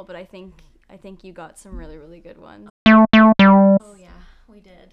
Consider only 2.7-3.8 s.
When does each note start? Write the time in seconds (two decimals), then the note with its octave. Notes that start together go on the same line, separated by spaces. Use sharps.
2.86 A3
3.13 A3
3.39 G3